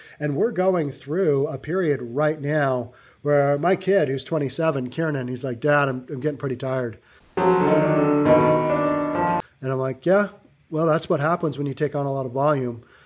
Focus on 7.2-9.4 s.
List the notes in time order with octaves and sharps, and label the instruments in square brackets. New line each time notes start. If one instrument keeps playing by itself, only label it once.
[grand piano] F3 [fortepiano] F#3
[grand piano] D3
D#3
[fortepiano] D4
[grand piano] D3
[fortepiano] B2 [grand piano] D#3
[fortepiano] D4
F3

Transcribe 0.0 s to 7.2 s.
And we're going through a period right now where my kid, who's 27, Kieran, he's like, Dad, I'm, I'm getting pretty tired.